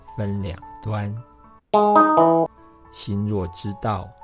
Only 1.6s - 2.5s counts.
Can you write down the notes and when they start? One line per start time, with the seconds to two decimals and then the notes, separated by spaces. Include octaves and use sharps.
1.74 G#3
1.96 D#4
2.17 E3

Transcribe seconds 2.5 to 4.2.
心若知道